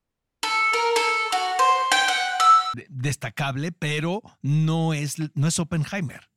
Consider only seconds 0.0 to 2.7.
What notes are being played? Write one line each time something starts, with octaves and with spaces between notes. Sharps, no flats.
A4
A#4
A4
F#4
C5
G5
F#5
E6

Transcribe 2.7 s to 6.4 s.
destacable, pero no es, no es Oppenheimer.